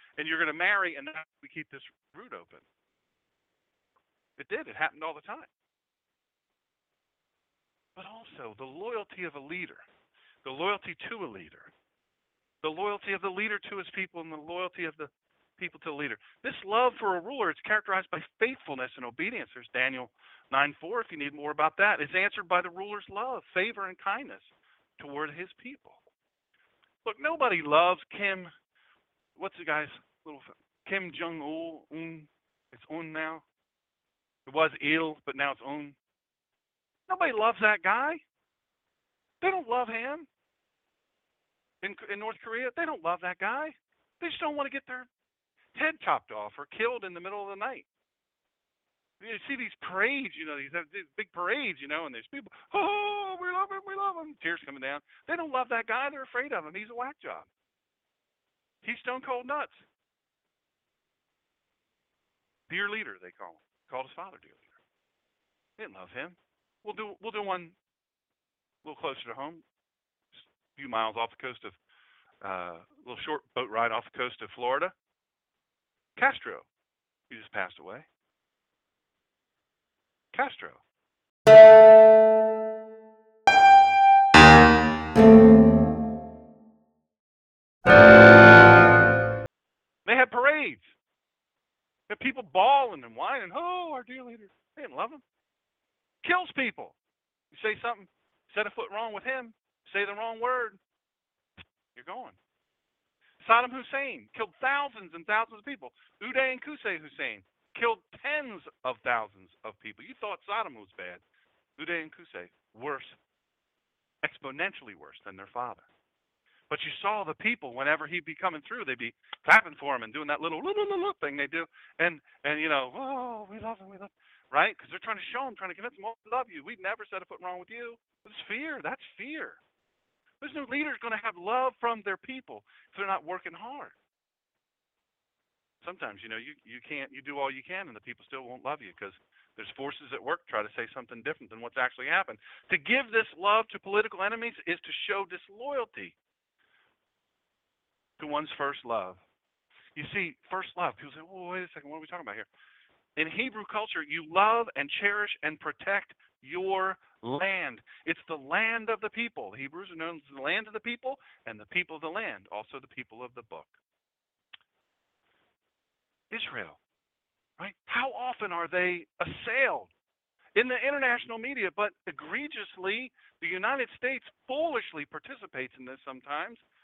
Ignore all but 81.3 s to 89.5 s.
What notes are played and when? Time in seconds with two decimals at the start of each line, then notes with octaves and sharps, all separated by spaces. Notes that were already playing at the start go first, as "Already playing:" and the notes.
81.47 A3
83.47 G5
84.34 D#2
85.16 D#2 A3 C4
87.87 A1 F2 F3 C5 D5 F#5